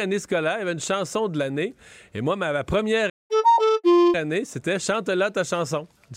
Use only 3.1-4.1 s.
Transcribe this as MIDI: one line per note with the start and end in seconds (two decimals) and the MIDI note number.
3.30 3.40 69
3.44 3.56 82
3.59 3.75 69
3.84 4.10 65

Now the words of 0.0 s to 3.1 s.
année scolaire, il y avait une chanson de l'année. Et moi, ma, première